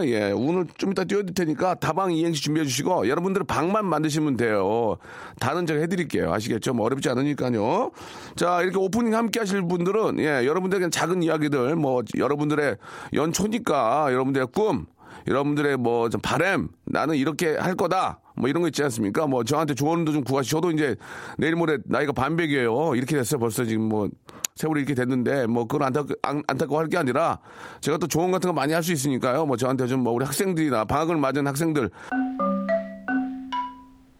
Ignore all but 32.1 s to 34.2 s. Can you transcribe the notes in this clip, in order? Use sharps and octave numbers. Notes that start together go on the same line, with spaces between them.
C4
G3
E5
C4
B5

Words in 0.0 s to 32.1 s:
예, 오늘 좀 이따 띄워드릴 테니까 다방 이행시 준비해 주시고 여러분들은 방만 만드시면 돼요. 다는 제가 해드릴게요. 아시겠죠? 뭐 어렵지 않으니까요. 자, 이렇게 오프닝 함께 하실 분들은 예, 여러분들에게 작은 이야기들 뭐 여러분들의 연초니까 여러분들의 꿈, 여러분들의 뭐 좀 바램, 나는 이렇게 할 거다. 뭐 이런 거 있지 않습니까? 뭐 저한테 조언도 좀 구하시. 저도 이제 내일 모레 나이가 반백이에요. 이렇게 됐어요. 벌써 지금 뭐 세월이 이렇게 됐는데 뭐 그건 안타 안, 안타까워 할 게 아니라 제가 또 조언 같은 거 많이 할 수 있으니까요. 뭐 저한테 좀 뭐 우리 학생들이나 방학을 맞은 학생들,